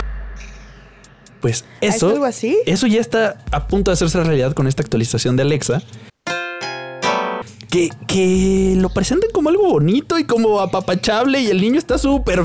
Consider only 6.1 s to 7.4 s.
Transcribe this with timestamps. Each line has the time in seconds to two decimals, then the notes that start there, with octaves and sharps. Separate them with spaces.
6.27 F4 C5
6.61 C3 G#5
7.02 F#3 G3 A3 B3 G4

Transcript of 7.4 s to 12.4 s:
Que, que lo presentan como algo bonito y como apapachable y el niño está súper